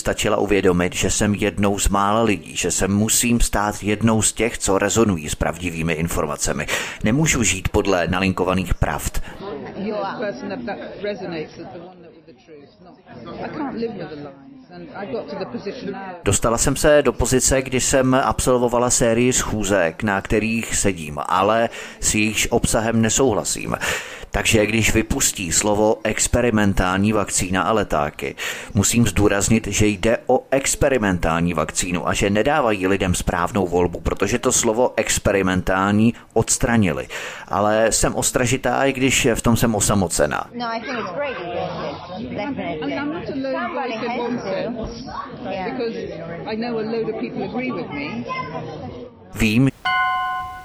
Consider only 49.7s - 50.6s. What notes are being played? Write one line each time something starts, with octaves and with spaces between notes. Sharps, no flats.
F#5 C6 F#6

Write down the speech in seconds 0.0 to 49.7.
stačila uvědomit, že jsem jednou z mála lidí, že se musím stát jednou z těch, co rezonují s pravdivými informacemi. Nemůžu žít podle nalinkovaných pravd. Dostala jsem se do pozice, kdy jsem absolvovala sérii schůzek, na kterých sedím, ale s jejichž obsahem nesouhlasím. Takže když vypustí slovo experimentální vakcína a letáky, musím zdůraznit, že jde o experimentální vakcínu a že nedávají lidem správnou volbu, protože to slovo experimentální odstranili. Ale jsem ostražitá, i když v tom jsem osamocená. No. Vím,